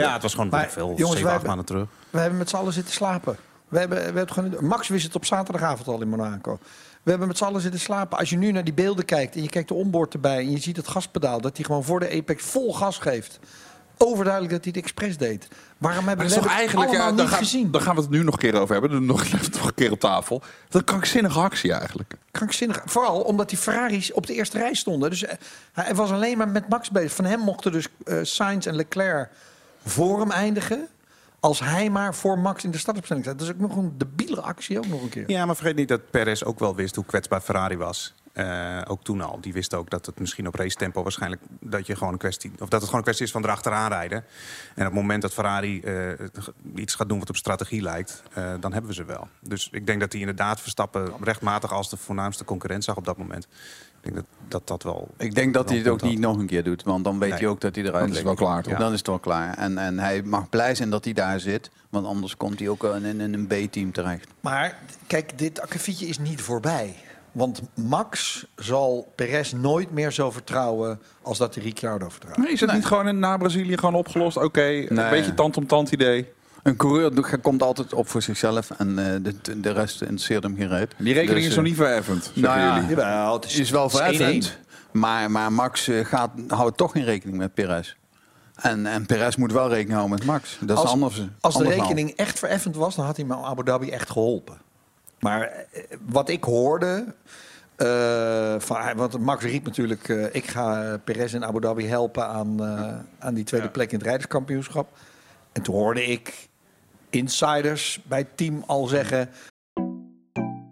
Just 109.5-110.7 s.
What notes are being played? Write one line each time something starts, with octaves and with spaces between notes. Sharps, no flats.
F#3 B3 E4
B2 F#3 A3 C#4 E4 G5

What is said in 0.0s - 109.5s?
Ja, het was gewoon Maar, veel, jongens, zeven, acht maanden terug. We hebben met z'n allen zitten slapen. We hebben, we hebben gewoon, Max wist het op zaterdagavond al in Monaco. We hebben met z'n allen zitten slapen. Als je nu naar die beelden kijkt en je kijkt de onboard erbij... en je ziet het gaspedaal, dat hij gewoon voor de Apex vol gas geeft. Overduidelijk dat hij het expres deed. Waarom hebben we toch het eigenlijk, allemaal ja, dan, niet gaan, gezien? dan gaan we het nu nog een keer over hebben. Dan nog even nog een keer op tafel. Dat kan krankzinnige actie eigenlijk. Krankzinnig. Vooral omdat die Ferraris op de eerste rij stonden. Dus eh, hij was alleen maar met Max bezig. Van hem mochten dus eh Sainz en Leclerc voor hem eindigen. Als hij maar voor Max in de startopstelling staat. Dat is ook nog een debiele actie ook nog een keer. Ja, maar vergeet niet dat Perez ook wel wist hoe kwetsbaar Ferrari was. Eh, ook toen al. Die wist ook dat het misschien op race tempo waarschijnlijk dat je gewoon een kwestie. Of dat het gewoon een kwestie is van erachteraan rijden. En op het moment dat Ferrari eh, iets gaat doen wat op strategie lijkt, eh, dan hebben we ze wel. Dus ik denk dat hij inderdaad Verstappen rechtmatig als de voornaamste concurrent zag op dat moment. Ik denk dat dat, dat wel. Ik denk dat hij het ook niet nog een keer doet. Want dan weet Nee. hij ook dat hij eruit Dan is het wel klaar, toch? Dan is het wel klaar. En, en hij mag blij zijn dat hij daar zit. Want anders komt hij ook in, in een B-team terecht. Maar kijk, dit akkefietje is niet voorbij. Want Max zal Perez nooit meer zo vertrouwen als dat hij Ricciardo vertrouwt. Nee, is het niet gewoon in, na Brazilië gewoon opgelost? Oké, een Nee. beetje tand-om-tand idee. Een coureur komt altijd op voor zichzelf. En eh, de, de rest interesseert hem geen reet. Die rekening Dus, is eh, nog niet verheffend, nou ja, jullie. Jawel, het is, is wel het is 1-1. verheffend. Maar, maar Max eh, gaat, houdt toch geen rekening met Perez. En, en Perez moet wel rekening houden met Max. Dat is als, anders. als de anders nou. rekening echt vereffend was, dan had hij me Abu Dhabi echt geholpen. Maar eh, wat ik hoorde. eh, van, want Max riep natuurlijk: eh, ik ga Perez en Abu Dhabi helpen aan, aan die tweede plek in het rijderskampioenschap. En toen hoorde ik insiders bij het team al zeggen.